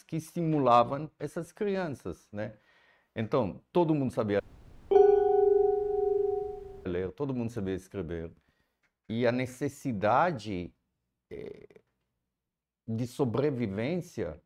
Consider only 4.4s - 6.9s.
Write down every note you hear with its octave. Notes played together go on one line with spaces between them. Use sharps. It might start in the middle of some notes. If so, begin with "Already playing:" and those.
G4 G#4 F#5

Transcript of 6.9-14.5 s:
ler, todo mundo sabia escrever. E a necessidade eh, de sobrevivência,